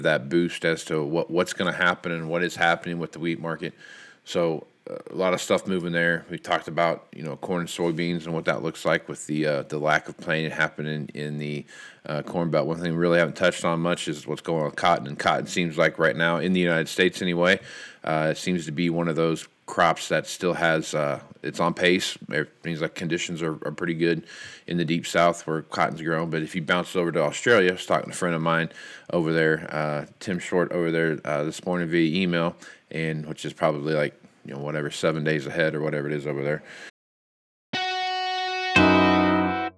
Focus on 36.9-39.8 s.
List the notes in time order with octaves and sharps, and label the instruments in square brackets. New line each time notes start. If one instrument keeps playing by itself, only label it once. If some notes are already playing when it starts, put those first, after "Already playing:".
[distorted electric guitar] F#4 F#5
[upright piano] F#2 [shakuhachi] D#4 [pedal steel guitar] E4 B4 C5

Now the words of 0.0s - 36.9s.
that boost as to what what's going to happen and what is happening with the wheat market. So a lot of stuff moving there. We talked about you know corn and soybeans and what that looks like with the uh, the lack of planting happening in the uh, corn belt. One thing we really haven't touched on much is what's going on with cotton. And cotton seems like right now in the United States anyway, uh, it seems to be one of those crops that still has uh, it's on pace. It means like conditions are, are pretty good in the deep south where cotton's grown. But if you bounce over to Australia, I was talking to a friend of mine over there, uh, Tim Short over there uh, this morning via email, and which is probably like you know whatever seven days ahead or whatever it is over there.